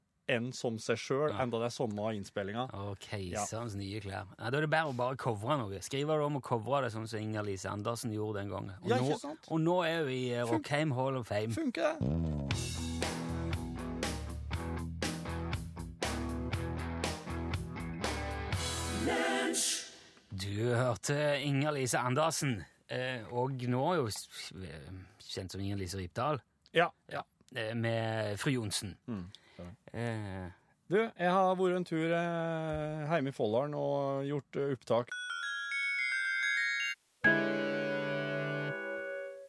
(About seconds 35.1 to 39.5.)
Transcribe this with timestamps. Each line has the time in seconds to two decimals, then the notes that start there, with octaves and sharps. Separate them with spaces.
35.12 F#6
35.30 F6
35.43 G#6
35.71 C#7
35.83 C#7
35.99 C7
36.12 G6
36.25 G6
36.43 G#6
36.57 A#6
36.80 F7
37.24 D3 G#3 E4 G4 B4 C#5 G#6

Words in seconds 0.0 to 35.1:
enn som seg sjøl, enda det er samme innspillinga. Å, keiserens nye klær. Ja, da er det bare å bare covre noe. Skrive om å covre det, sånn som Inger-Lise Andersen gjorde den gangen. Og, Ja, ikke sant? og nå er vi i Rockheim Hall of Fame. Funker det? Du hørte Inger-Lise Andersen, eh, og nå er jo kjent som Inger-Lise Rypdal, Ja. ja, med fru Johnsen. Mm, Eh, Du, jeg har vært en tur eh, hjemme i Folldalen og gjort opptaket opptak.